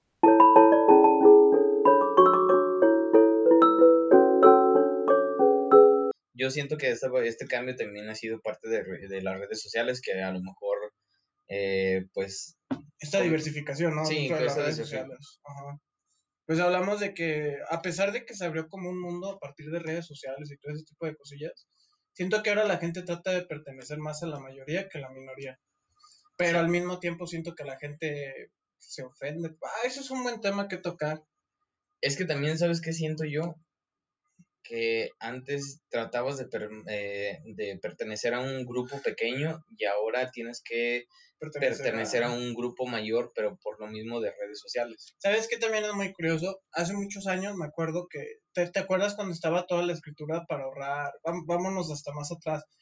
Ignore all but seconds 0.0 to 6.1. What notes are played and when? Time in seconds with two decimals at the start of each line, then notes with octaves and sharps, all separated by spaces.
0.23 E4 A4 C#5 A5
0.40 B5
0.56 E4 A4 C#5 A5
0.72 D5
0.88 C#4 E4 G#4 A5
1.04 A5
1.21 C#4 E4 G#4
1.52 D4 A4 C#5
1.85 D4 A4 C#5 B5
2.01 D6
2.17 D4 F#4 C#5 C#6
2.26 E6
2.33 D6
2.49 D4 F#4 C#5 D6
2.82 E4 A4 C#5
3.13 E4 A4 C#5
3.46 B4
3.51 E4
3.62 E6
3.78 E4 B4
4.11 C#4 F#4 A4 C#5
4.42 C#4 F#4 A4 C#5 E6
4.75 D4 A4 C#5
5.07 D4 A4 C#5 D6
5.39 C#4 G#4 B4
5.71 C#4 G#4 B4 E6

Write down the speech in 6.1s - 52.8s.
Yo siento que este, este cambio también ha sido parte de, de las redes sociales que a lo mejor, eh, pues esta diversificación, ¿no? Sí, de las redes sociales. Ajá. Pues hablamos de que, a pesar de que se abrió como un mundo a partir de redes sociales y todo ese tipo de cosillas, siento que ahora la gente trata de pertenecer más a la mayoría que a la minoría. Pero al mismo tiempo siento que la gente se ofende. Ah, eso es un buen tema que tocar. Es que también, ¿sabes qué siento yo? Que antes tratabas de, eh, de, pertenecer a un grupo pequeño y ahora tienes que pertenecer, a... un grupo mayor, pero por lo mismo de redes sociales. ¿Sabes qué también es muy curioso? Hace muchos años me acuerdo que, ¿te, te acuerdas cuando estaba toda la escritura para ahorrar? Vámonos hasta más atrás,